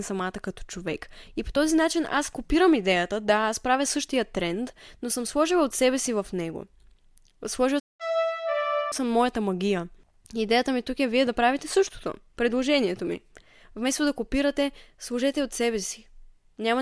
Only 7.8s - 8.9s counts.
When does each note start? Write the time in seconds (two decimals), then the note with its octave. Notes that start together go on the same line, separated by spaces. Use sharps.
8.01 E5
8.47 D5